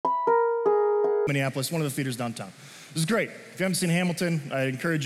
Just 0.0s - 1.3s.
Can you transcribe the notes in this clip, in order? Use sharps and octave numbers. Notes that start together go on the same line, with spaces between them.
B5
A#4
G#4
F#5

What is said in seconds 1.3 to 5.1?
Minneapolis, one of the theaters downtown. This is great. If you haven't seen Hamilton, I encourage